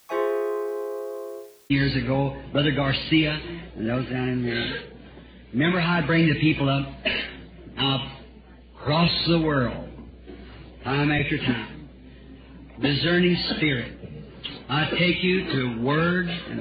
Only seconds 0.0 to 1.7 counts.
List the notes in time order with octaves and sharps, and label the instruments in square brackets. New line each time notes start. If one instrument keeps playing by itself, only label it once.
[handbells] F4 G#4 C5 E5 G#5 C#6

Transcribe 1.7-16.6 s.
years ago. Brother Garcia, and those down in there. Remember how I bring the people up, across the world, time after time. Discerning spirit. I take you to word and